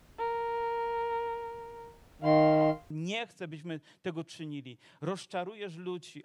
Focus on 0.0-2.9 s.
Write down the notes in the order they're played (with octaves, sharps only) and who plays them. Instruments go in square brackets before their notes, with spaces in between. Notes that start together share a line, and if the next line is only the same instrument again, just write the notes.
[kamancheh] A#4
[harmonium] D#3 [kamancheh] F5 C6